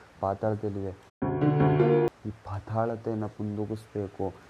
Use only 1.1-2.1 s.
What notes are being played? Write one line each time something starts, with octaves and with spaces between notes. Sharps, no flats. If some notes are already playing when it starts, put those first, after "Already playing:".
D2
D3
D2
A#3 F4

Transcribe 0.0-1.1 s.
ಪಾತಾಳದಲ್ಲಿದೆ.